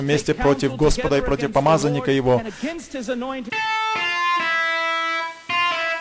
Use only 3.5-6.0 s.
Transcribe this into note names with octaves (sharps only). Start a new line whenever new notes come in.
A4
F4
E4
F4
E4